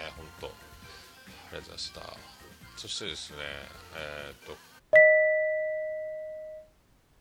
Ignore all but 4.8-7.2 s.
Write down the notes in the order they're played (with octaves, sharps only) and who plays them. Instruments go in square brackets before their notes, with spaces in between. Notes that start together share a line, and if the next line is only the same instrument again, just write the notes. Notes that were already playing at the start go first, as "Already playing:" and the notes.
[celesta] D#5 B6